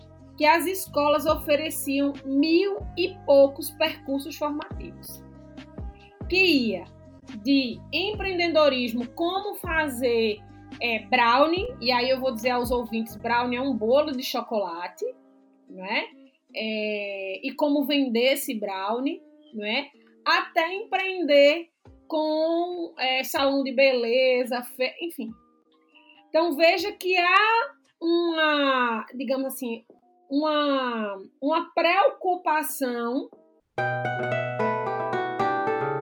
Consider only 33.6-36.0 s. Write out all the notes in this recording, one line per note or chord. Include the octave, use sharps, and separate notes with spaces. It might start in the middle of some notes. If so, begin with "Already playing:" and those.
B2 G5
F#5
B2 F#5
E5
A3 B4
G4
E4
F#4
D4 G4
A4
C#3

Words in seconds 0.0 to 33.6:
que as escolas ofereciam mil e poucos percursos formativos, que ia de empreendedorismo, como fazer é, brownie, e aí eu vou dizer aos ouvintes, brownie é um bolo de chocolate, né? é, e como vender esse brownie, não é? Até empreender com é, salão de beleza, fe... enfim. Então veja que há uma, digamos assim, uma, uma preocupação,